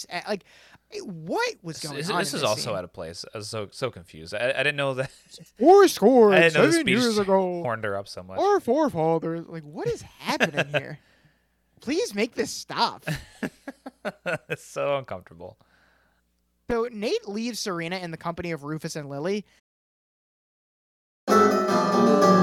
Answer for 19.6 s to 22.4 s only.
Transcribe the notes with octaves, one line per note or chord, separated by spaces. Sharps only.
C2 G#2 F#4 A4 E5
D#5
B2 F3 G3
A#1 G3
D3
A1 F#2 G4 C#5